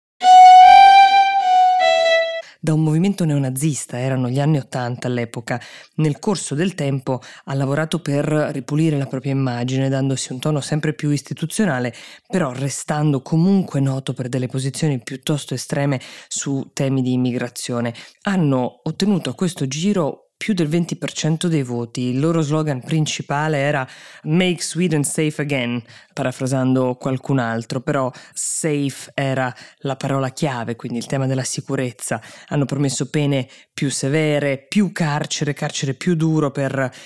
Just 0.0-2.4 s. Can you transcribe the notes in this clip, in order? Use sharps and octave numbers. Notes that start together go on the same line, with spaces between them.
F#5
G5
F#5
E5